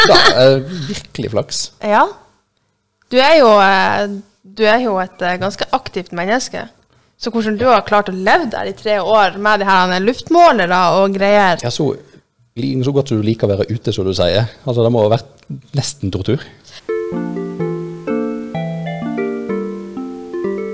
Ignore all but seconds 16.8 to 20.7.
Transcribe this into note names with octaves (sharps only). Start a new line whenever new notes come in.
F4 A4
F3 A#3 D4
G4
E3 F4 A4
A#3 D4 A4 C5
E3 E5 G5
D5 F5
A#3 D4
G4 A#4
G3 F4 A4
C4
F4
G3 G4
A4